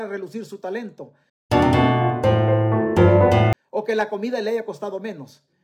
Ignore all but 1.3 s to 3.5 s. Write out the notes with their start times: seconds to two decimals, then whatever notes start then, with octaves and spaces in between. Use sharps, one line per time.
1.51 B2 D4
1.62 C3
1.73 B2 A3
2.00 F4
2.24 A2 C5
2.48 C5
2.72 A3
2.96 G2 F3
3.21 B3
3.32 A2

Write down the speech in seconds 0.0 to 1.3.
a relucir su talento